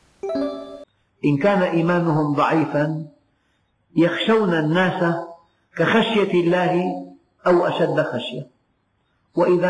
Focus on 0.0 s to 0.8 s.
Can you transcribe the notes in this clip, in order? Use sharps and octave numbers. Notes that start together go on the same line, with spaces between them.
G4
E5
C#4
D5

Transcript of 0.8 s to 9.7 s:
إن كان إيمانهم ضعيفا يخشون الناس كخشية الله أو أشد خشية. وإذا